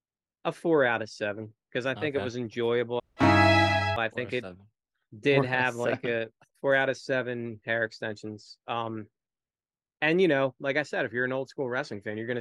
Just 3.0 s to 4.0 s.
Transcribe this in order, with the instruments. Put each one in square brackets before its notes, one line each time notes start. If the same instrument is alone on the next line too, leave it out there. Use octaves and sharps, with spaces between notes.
[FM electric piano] G2 G#4 A#5 [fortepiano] C#3 D#4 [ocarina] E4 [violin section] E5 G#5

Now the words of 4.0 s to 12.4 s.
I four think it seven. did four have like a four out of seven hair extensions. Um, and you know, like I said, if you're an old school wrestling fan, you're gonna